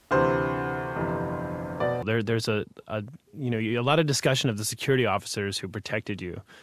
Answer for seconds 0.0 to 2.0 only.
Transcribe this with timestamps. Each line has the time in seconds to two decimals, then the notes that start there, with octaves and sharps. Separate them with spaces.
0.11 D2 C3 E3 C5
0.96 G1 F2 C3 E3
1.80 B2 D5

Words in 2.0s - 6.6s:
There, there's a, a, you know, a lot of discussion of the security officers who protected you